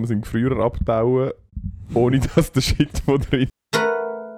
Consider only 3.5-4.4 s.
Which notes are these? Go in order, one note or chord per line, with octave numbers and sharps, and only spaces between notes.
A3 A#4 B4 F#5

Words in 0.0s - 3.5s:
man seinen Gefrierer abtauen, ohne dass der Shit, der drin